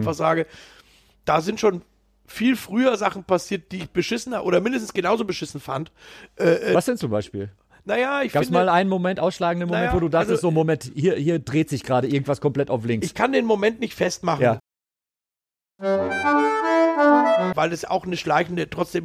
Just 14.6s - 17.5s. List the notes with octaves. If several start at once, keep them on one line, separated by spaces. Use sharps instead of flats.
G3
F#2
G5
D4
A4
E4
D4
B3
E5
F#3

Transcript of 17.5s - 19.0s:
weil es auch eine schleichende, trotzdem